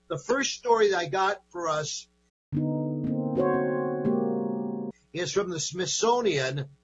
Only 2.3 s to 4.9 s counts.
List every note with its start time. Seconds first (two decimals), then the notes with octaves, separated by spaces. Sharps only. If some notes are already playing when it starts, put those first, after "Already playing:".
2.53 D3 B3 D#4
3.04 A#3 C4
3.35 C4 F#4 C5 C#5
3.54 C4
4.05 G#3 A#3 G4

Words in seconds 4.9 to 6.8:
is from the Smithsonian